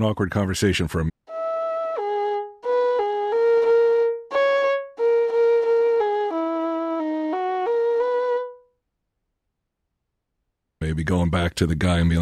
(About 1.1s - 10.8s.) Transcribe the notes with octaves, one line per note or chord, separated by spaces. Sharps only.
E5
G#4
B4
G#4
A#4
A#4
C#5
A#4
A#4
A#4
G#4
E4
D#4
F#4
A#4
B4